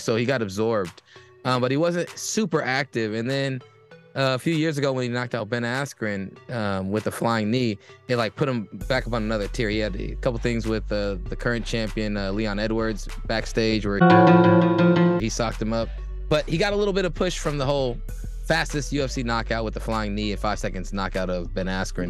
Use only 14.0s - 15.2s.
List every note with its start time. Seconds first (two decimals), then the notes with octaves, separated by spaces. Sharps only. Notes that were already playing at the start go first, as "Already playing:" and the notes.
Already playing: F3 F#4
14.10 A2
14.27 F3
14.44 A2
14.61 F3
14.78 F3
14.96 F3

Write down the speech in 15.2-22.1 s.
he socked him up, but he got a little bit of push from the whole. Fastest UFC knockout with the flying knee and five seconds knockout of Ben Askren.